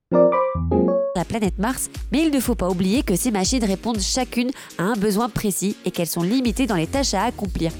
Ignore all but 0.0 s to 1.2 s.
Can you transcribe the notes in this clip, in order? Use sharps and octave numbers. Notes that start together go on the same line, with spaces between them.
F3 C4 A#4 D5
C5 B5 D6
E2
F#3 G#3 A#3 C4 F4 G#4
C#5